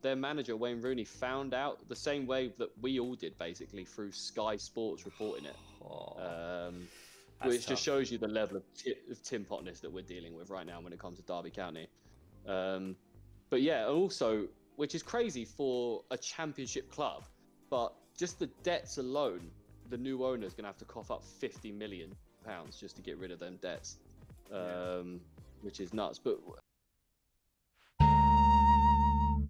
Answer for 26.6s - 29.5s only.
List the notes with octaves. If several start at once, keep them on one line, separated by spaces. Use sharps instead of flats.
D2 D3 G#3 A#5